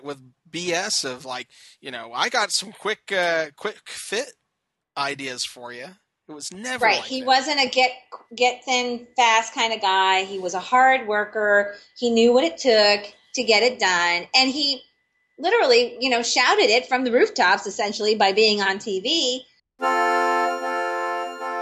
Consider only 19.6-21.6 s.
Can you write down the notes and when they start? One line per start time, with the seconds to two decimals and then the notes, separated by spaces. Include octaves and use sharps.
19.82 C4 F4 A4 F6
20.60 C4 F4 A4
21.39 C4 F4 A4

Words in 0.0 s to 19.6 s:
with BS of like, you know, I got some quick, uh, quick fit ideas for you. It was never right like he that. wasn't a get get thin fast kind of guy he was a hard worker he knew what it took to get it done and he literally you know shouted it from the rooftops essentially by being on tv